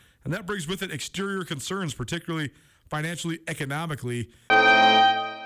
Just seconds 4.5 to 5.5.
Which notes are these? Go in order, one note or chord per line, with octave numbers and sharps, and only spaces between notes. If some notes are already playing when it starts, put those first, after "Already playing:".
Already playing: A2 A3 C4 D#4 D#5 G5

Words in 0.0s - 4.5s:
and that brings with it exterior concerns, particularly financially, economically,